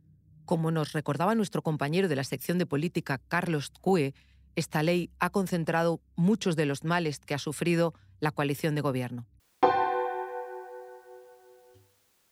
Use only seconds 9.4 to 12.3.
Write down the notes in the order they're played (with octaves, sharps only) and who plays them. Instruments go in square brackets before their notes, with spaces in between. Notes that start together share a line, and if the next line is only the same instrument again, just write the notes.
[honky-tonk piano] F#4 B4 G5 A5 C6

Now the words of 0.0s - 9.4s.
Como nos recordaba nuestro compañero de la sección de política, Carlos Cue, esta ley ha concentrado muchos de los males que ha sufrido la coalición de gobierno.